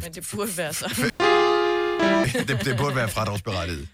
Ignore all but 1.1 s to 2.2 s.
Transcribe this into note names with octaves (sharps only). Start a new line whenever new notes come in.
F4 G4 G#4
G3 E4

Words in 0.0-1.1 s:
Men det burde være så.